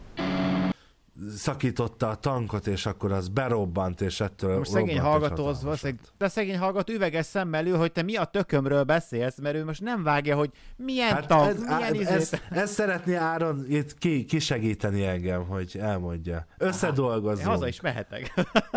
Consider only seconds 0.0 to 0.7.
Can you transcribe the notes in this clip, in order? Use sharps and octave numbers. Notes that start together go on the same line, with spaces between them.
D3 F#3 C#4 E4